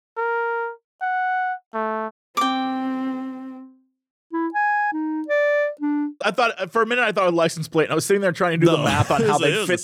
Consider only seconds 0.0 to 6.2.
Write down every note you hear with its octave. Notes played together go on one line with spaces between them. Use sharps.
A#4
F#5
A3
C4 G5 D6
E4
G#5
D#4
D5
D4